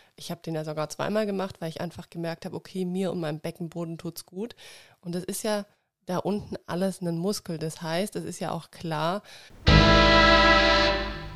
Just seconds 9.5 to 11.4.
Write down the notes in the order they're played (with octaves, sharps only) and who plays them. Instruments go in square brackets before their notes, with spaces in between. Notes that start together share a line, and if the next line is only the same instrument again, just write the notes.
[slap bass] G#1 [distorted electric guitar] G3 F4 [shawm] E4